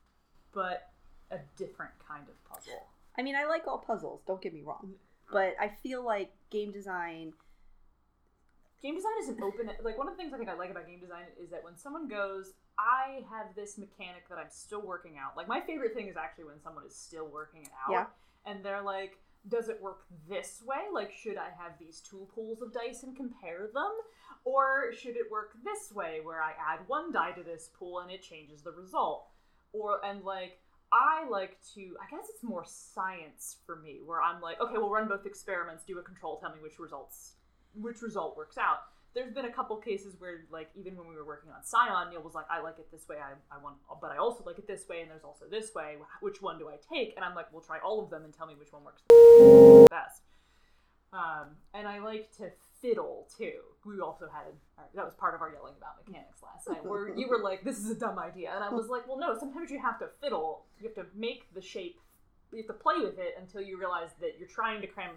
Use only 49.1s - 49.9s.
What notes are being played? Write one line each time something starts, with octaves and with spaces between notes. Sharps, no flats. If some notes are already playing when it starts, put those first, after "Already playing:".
Already playing: A#4
F#2 C#3 G#3 C4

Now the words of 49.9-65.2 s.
best. Um, and I like to fiddle too. We also had that was part of our yelling about mechanics last night, where you were like, "This is a dumb idea," and I was like, "Well, no. Sometimes you have to fiddle. You have to make the shape. You have to play with it until you realize that you're trying to cram a